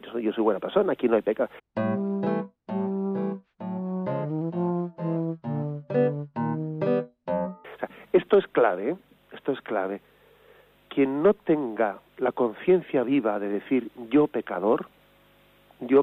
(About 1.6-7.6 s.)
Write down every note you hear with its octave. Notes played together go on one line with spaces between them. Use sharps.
A2 G3
E3 A3
A2 G3
E3 A3
A2 F#3
C#3 F3 G#3
D3
D#3
E3
A2 F3
E3 F3 G#3
A#2 D3
D3 G3 B3
A#2 D#3
G3 B3
F2 F#3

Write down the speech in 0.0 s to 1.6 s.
Yo soy, yo soy buena persona, aquí no hay pecado.